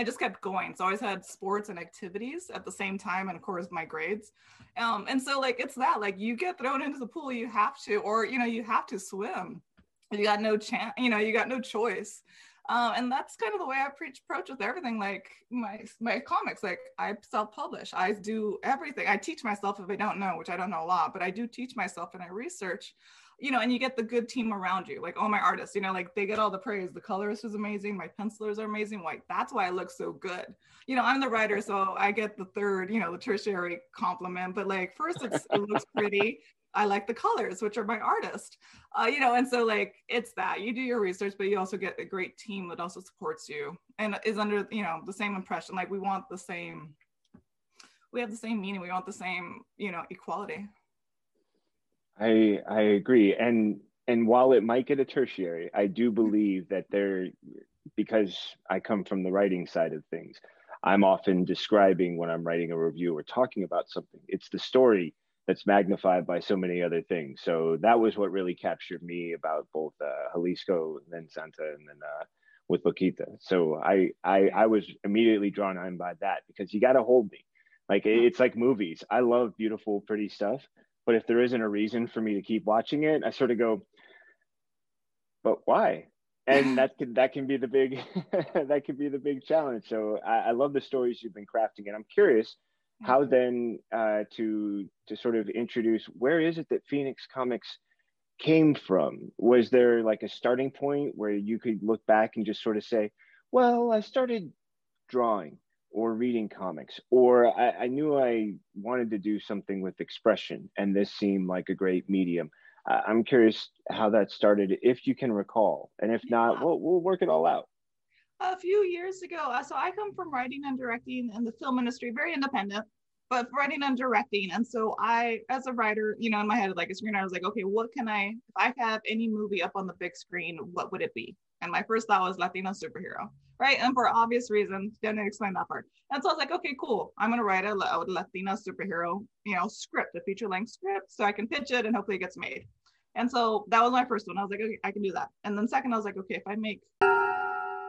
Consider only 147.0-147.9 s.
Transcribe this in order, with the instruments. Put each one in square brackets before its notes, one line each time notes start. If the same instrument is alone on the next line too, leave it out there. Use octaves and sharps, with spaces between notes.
[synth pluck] G4 F#5 G#5 A#5 E6 F6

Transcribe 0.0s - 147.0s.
I just kept going. So I always had sports and activities at the same time, and of course my grades. Um, and so like it's that, like you get thrown into the pool, you have to, or you know, you have to swim you got no chance you know you got no choice um, and that's kind of the way I preach approach with everything. Like my my comics, like I self-publish. I do everything. I teach myself if I don't know, which I don't know a lot, but I do teach myself and I research. You know, and you get the good team around you. Like all my artists, you know, like they get all the praise. The colorist is amazing. My pencilers are amazing. Like that's why I look so good. You know, I'm the writer, so I get the third, you know, the tertiary compliment. But like first, it's, it looks pretty. I like the colors, which are my artist. Uh, you know, and so like it's that you do your research, but you also get a great team that also supports you and is under, you know, the same impression. Like we want the same, we have the same meaning. We want the same, you know, equality. I I agree. And and while it might get a tertiary, I do believe that there because I come from the writing side of things, I'm often describing when I'm writing a review or talking about something. It's the story that's magnified by so many other things. So that was what really captured me about both uh, Jalisco, and then Santa, and then uh, with Loquita. So I, I I was immediately drawn on by that because you got to hold me. Like it's like movies. I love beautiful, pretty stuff, but if there isn't a reason for me to keep watching it, I sort of go, but why? And that can that can be the big that can be the big challenge. So I, I love the stories you've been crafting, and I'm curious how then uh, to to sort of introduce where is it that Phoenix Comics came from? Was there like a starting point where you could look back and just sort of say, well, I started drawing or reading comics, or I, I knew I wanted to do something with expression, and this seemed like a great medium. Uh, I'm curious how that started, if you can recall, and if not, we'll we'll work it all out. A few years ago. Uh, so I come from writing and directing in the film industry, very independent, but writing and directing. And so I, as a writer, you know, in my head, like a screenwriter, I was like, okay, what can I, if I have any movie up on the big screen, what would it be? And my first thought was Latino superhero, right? And for obvious reasons, didn't explain that part. And so I was like, okay, cool. I'm gonna write a, a Latina superhero, you know, script, a feature length script, so I can pitch it and hopefully it gets made. And so that was my first one. I was like, okay, I can do that. And then second, I was like, okay, if I make